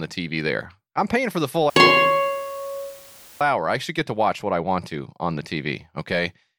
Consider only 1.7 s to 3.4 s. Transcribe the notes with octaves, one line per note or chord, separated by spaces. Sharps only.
C#5 C6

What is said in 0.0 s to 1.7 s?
the TV there. I'm paying for the full